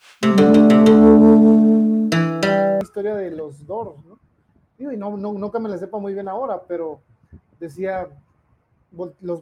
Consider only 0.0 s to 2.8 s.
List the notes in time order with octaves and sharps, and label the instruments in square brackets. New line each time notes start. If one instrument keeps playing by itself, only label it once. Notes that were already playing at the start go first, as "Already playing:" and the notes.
[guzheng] C3 [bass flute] A3
[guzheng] D3 [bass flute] G3
[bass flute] A3
[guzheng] D3
C3
D3
E3
G3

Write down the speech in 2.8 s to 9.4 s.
historia de los Doors, ¿no? y no, no, no que me la sepa muy bien ahora, pero decía, los